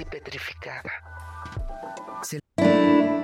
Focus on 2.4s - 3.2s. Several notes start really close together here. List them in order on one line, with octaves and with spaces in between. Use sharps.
E4 D4 A3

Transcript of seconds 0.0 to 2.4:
petrificada. Se